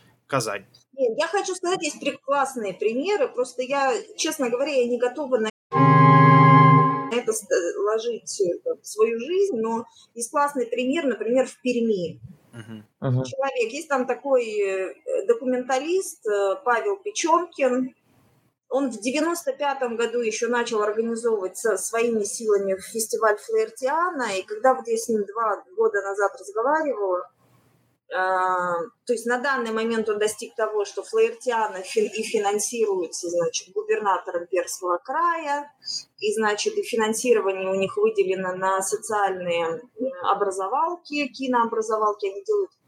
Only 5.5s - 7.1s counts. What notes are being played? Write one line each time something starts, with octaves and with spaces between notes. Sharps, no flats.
C3 D#3 C4 C#4 G#4 C6